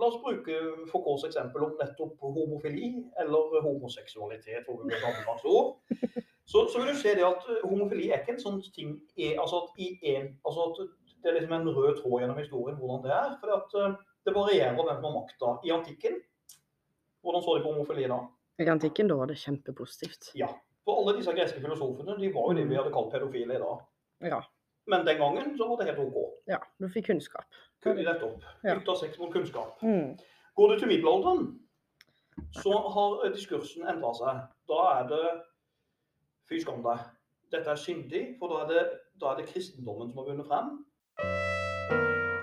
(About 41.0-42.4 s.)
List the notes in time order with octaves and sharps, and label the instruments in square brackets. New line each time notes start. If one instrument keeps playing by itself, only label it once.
[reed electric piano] F#2 C5 D5 [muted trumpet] E5
[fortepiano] D#3 A#3 B3 [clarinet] A#4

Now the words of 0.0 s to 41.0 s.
La oss bruke Foucaults eksempel om nettopp homofili, eller homoseksualitet, hvor vi gammeldags ord. Så, så vil du se det at homofili er ikke en sånn ting er, altså at, i en, altså at det er liksom en rød tråd gjennom historien hvordan det er. For eh, det varierer hvem som har makta i antikken. Hvordan så de på homofili da? I antikken da var det kjempepositivt. Ja. For alle disse greske filosofene de var jo det vi hadde kalt pedofile i dag. Ja. Men den gangen så var det helt OK. ja. Du fikk kunnskap. Kunne rett opp. Ja. av sex mot kunnskap. Mm. Går du til middelalderen, så har diskursen endra seg. Da er det fy skam deg. Dette er syndig, for da er, det, da er det kristendommen som har vunnet frem.